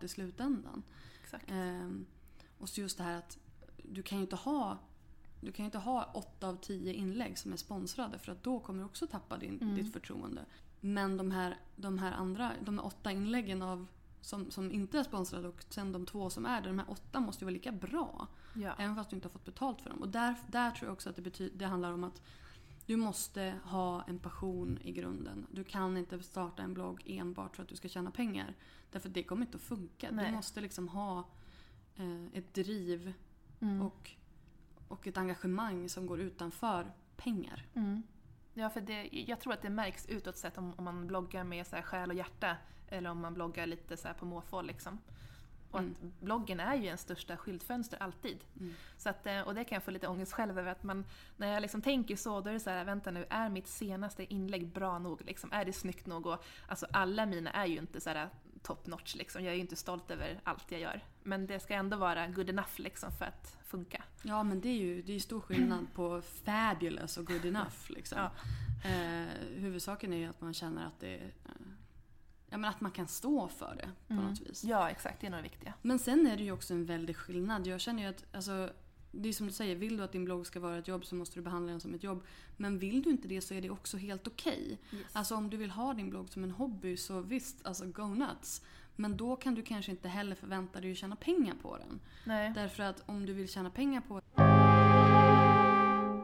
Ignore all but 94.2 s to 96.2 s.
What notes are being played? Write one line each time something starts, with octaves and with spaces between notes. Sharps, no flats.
G#1 G#3 C4 G4 G#4 C#5